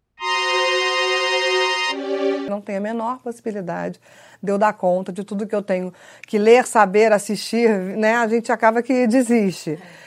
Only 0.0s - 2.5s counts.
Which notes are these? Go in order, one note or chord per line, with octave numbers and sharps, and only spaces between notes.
F#4 C5 A#5 C6 D#6
C#4 G4 D5